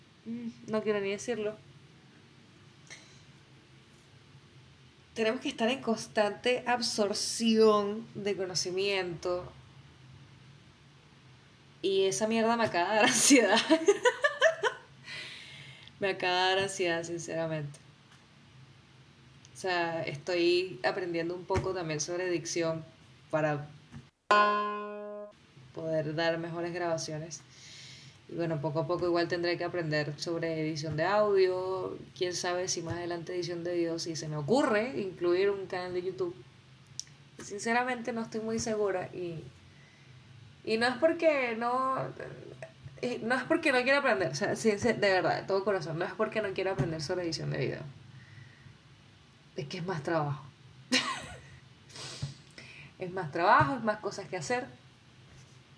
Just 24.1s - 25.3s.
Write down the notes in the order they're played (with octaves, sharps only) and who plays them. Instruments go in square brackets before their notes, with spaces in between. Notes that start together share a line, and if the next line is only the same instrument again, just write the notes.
[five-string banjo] G#3